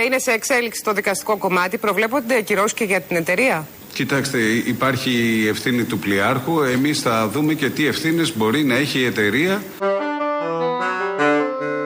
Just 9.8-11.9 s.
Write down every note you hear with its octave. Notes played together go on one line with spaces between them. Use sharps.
G3
D4
D4
E3
B3
F#3
G3
D3
C4
D3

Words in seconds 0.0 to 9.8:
Είναι σε εξέλιξη το δικαστικό κομμάτι. Προβλέπονται κυρώσεις και για την εταιρεία. Κοιτάξτε, υπάρχει η ευθύνη του πλοιάρχου. Εμείς θα δούμε και τι ευθύνες μπορεί να έχει η εταιρεία